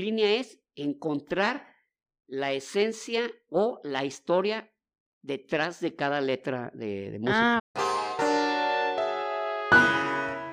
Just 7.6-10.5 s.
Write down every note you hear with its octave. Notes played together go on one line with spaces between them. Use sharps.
G#2 A#3 G4
F#3 D4 A#4 A5
G#4 E5
C#3 E4 A#4 B5 F#6